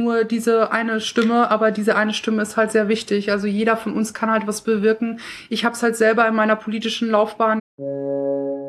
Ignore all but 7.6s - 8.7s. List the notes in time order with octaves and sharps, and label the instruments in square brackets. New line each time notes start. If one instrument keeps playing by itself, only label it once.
[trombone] C#3 [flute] C#5